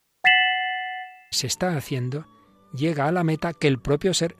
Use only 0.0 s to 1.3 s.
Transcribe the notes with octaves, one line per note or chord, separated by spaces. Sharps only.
F#5 A6 B6 C7 E7 F#7